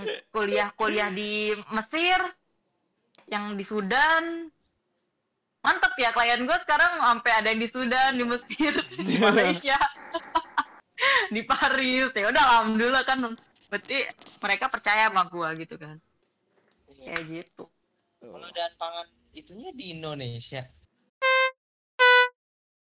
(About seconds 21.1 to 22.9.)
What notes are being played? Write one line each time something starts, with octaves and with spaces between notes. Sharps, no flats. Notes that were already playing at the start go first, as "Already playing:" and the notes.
C5
B4